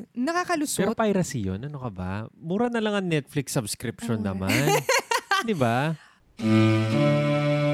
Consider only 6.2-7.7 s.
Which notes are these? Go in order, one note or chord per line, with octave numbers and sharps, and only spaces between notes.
A2
D3